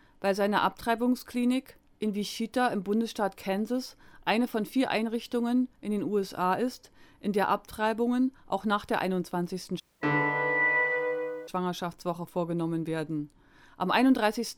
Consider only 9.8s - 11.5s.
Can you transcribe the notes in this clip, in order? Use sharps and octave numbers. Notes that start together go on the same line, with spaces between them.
D3 D#3 D#4 B4 B5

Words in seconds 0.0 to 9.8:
weil seine Abtreibungsklinik in Wichita im Bundesstaat Kansas eine von vier Einrichtungen in den USA ist, in der Abtreibungen auch nach der 21.